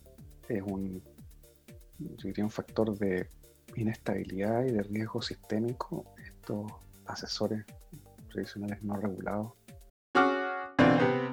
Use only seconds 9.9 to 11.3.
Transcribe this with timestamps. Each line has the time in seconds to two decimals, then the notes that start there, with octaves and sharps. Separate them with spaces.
10.15 C#4 F#4 G#4 F#5 D6 F6
10.79 B2 D3 E3 C4 D4 F4
10.98 C3 B3 C4